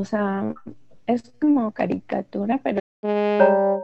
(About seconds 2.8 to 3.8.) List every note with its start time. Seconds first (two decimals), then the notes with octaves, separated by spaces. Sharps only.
3.04 G#3
3.40 G3 C#5 A#5